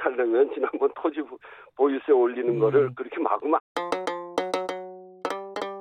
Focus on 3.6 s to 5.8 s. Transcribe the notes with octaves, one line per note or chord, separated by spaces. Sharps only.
F3
F#3
F3
F#3
F#3
F#3
F#3
G3
G#3
G3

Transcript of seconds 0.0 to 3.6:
하려면 지난번 토지 보유세 올리는 음. 거를 그렇게 막으면